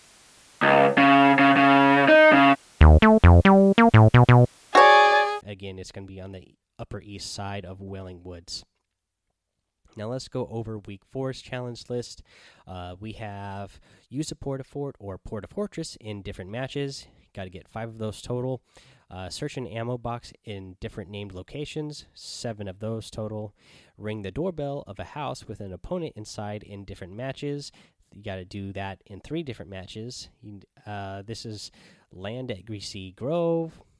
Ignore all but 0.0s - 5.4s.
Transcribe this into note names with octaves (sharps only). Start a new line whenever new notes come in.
C#2
C#3
C#3
C#3
D#4
C#3
D#2
A3
F2
G3
A#3
A2
B2
B2
F#4 G#4 C#5 D5 G#5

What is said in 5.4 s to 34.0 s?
Again, it's going to be on the upper east side of Wailing Woods. Now let's go over week four's challenge list. Uh, we have use a Port-a-Fort or Port-a-Fortress in different matches. Got to get five of those total. Uh, search an ammo box in different named locations, seven of those total. Ring the doorbell of a house with an opponent inside in different matches. You got to do that in three different matches. You, uh, this is Land at Greasy Grove.